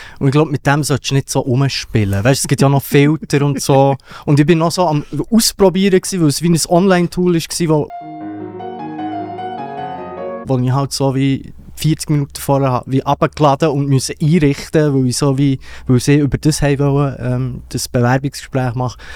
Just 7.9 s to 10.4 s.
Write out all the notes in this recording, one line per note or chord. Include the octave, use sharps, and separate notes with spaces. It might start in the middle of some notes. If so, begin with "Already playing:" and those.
Already playing: F5
D#3
G#2
F#3
A#3 F#5
D#3 G#5
G#2 F#5
F5
F#3
F5
A#3 F#5
C#3 G#5
F2 F#5
F#3 D#5
A#3 C#5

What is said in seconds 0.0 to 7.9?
Und ich glaube, mit dem solltest du nicht so rumspielen. Weißt du, es gibt ja noch Filter und so. Und ich bin noch so am Ausprobieren, gewesen, weil es wie ein Online-Tool war, wo,